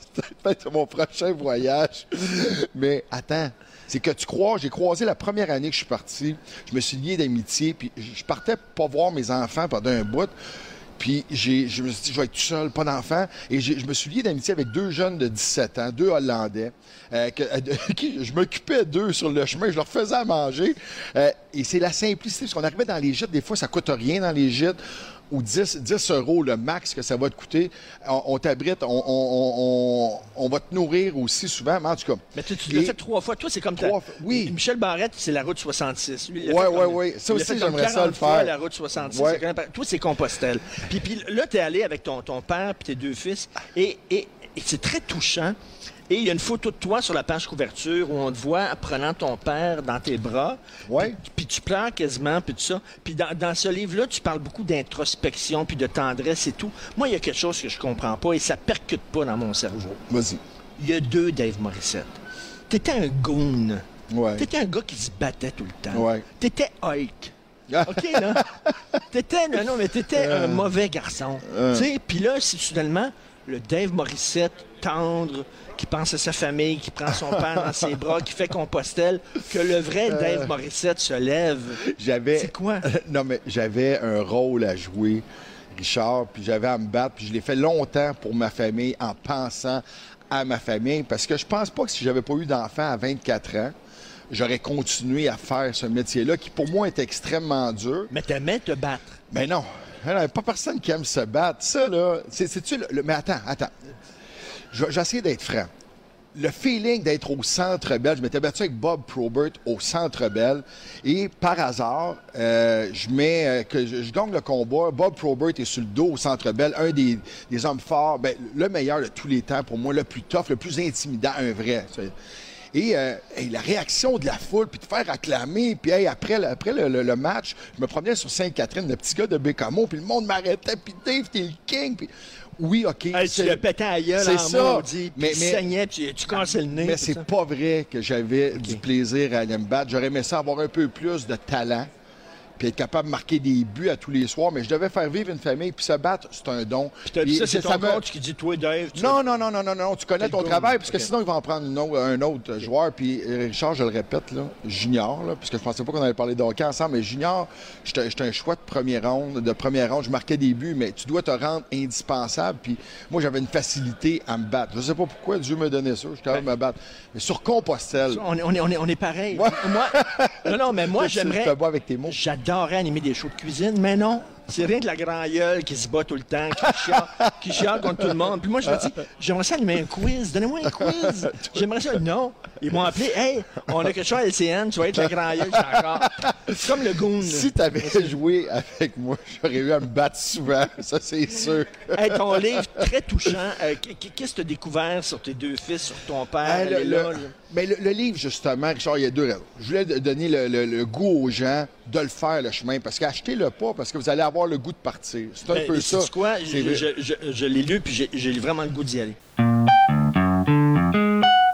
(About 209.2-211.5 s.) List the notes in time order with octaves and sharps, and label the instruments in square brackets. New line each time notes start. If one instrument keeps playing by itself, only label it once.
[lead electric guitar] A#2
G5
D2
F#2
D3
F2
G#3
F#5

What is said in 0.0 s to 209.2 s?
c'est peut-être mon prochain voyage. Mais attends, c'est que tu crois, j'ai croisé la première année que je suis parti, je me suis lié d'amitié, puis je partais pas voir mes enfants pendant un bout. Puis j'ai, je me suis dit, je vais être tout seul, pas d'enfant. Et je me suis lié d'amitié avec deux jeunes de 17 ans, deux Hollandais, euh, euh, je m'occupais d'eux sur le chemin, je leur faisais à manger. Euh, et c'est la simplicité, parce qu'on arrivait dans les gîtes, des fois, ça coûte rien dans les gîtes, ou 10, 10 euros le max que ça va te coûter. On, on t'abrite, on, on, va te nourrir aussi souvent, mais en tout cas. Mais tu, tu l'as fait trois fois. Toi, c'est comme Trois fois, oui. Michel Barrette, c'est la route 66. Lui, il l'a Ouais, ouais. Ça aussi, j'aimerais ça 40 le fois, faire. la route 66. Ouais. C'est quand même pas- Toi, c'est Compostelle. Puis, puis là, t'es allé avec ton, ton père puis tes deux fils. Et, et, et c'est très touchant. Et il y a une photo de toi sur la page couverture où on te voit prenant ton père dans tes bras. Ouais. Puis, tu pleures quasiment, puis tout ça. Puis dans, dans ce livre-là, tu parles beaucoup d'introspection, puis de tendresse et tout. Moi, il y a quelque chose que je comprends pas et ça percute pas dans mon cerveau. Vas-y. Il y a deux Dave Morissette. T'étais un goon. Ouais. T'étais un gars qui se battait tout le temps. Ouais. T'étais Hulk. OK, là? T'étais, non, non, mais t'étais un mauvais garçon. Euh. Tu sais, puis là, c'est soudainement le Dave Morissette tendre, qui pense à sa famille, qui prend son père dans ses bras, qui fait Compostelle, que le vrai Dave Morissette se lève. J'avais. C'est quoi? non, mais j'avais un rôle à jouer, Richard, puis j'avais à me battre, puis je l'ai fait longtemps pour ma famille en pensant à ma famille, parce que je pense pas que si j'avais pas eu d'enfant à 24 ans, j'aurais continué à faire ce métier-là, qui pour moi est extrêmement dur. Mais t'aimais te battre. Mais non, il n'y a pas personne qui aime se battre. Ça, là, c'est, c'est-tu le, Mais attends, attends. J'essaie d'être franc. Le feeling d'être au Centre Bell, je m'étais battu avec Bob Probert au Centre Bell, et par hasard, euh, je mets euh, que je gagne le combat. Bob Probert est sur le dos au Centre Bell, un des, des hommes forts, ben, le meilleur de tous les temps pour moi, le plus tough, le plus intimidant, un vrai. Et, euh, la réaction de la foule, puis de faire acclamer, puis hey, après, le- après le, le- le match, je me promenais sur Sainte-Catherine, le petit gars de Bécamo, puis le monde m'arrêtait, puis Dave, t'es le king, puis oui, OK. Hey, tu c'est- le pétais à gueule c'est en ça. maudit, Mais- tu mais- saignais, puis tu cassais le nez. mais c'est ça. pas vrai que j'avais du plaisir à aller me battre. J'aurais aimé ça avoir un peu plus de talent, puis être capable de marquer des buts à tous les soirs, mais je devais faire vivre une famille, puis se battre, c'est un don. C'est ton me- coach qui dit, toi, Dave, tu Non, non, non, non, non, non, tu connais ton goal. travail, parce que sinon, il va en prendre autre- un autre joueur. Puis euh, Richard, je le répète, là, junior, là, puisque je pensais pas qu'on allait parler de hockey ensemble, mais junior, j'étais un choix de première ronde, de première ronde, je marquais des buts, mais tu dois te rendre indispensable. Puis moi, j'avais une facilité à me battre. Je sais pas pourquoi Dieu me donnait ça, je suis capable de me battre. Mais sur Compostelle, On est, on est, on est, on est pareil. Ouais. Moi, non, non, mais moi, j'aimerais. avec tes mots. J'adorerais animer des shows de cuisine, mais non. C'est rien que la grand gueule qui se bat tout le temps, qui chiale, qui chiale contre tout le monde. Puis moi, je me dis, j'aimerais ça animer un quiz. Donnez-moi un quiz. J'aimerais ça. Non. Ils m'ont appelé, hey, on a quelque chose à LCN, tu vas être la grand gueule, encore. C'est comme le goon. Si tu avais joué avec moi, j'aurais eu à me battre souvent, ça c'est sûr. Hey, ton livre, très touchant. Euh, qu- Qu'est-ce que tu as découvert sur tes deux fils, sur ton père? Le, là, là? ben, le- le livre, justement, Richard, il y a deux raisons. Je voulais donner le, le- le goût aux gens de le faire, le chemin, parce qu'achetez-le pas, parce que vous allez avoir le goût de partir. C'est un Ben, peu ça. sais-tu quoi? C'est Je, vrai. je, je- je l'ai lu, puis j'ai- j'ai vraiment le goût d'y aller.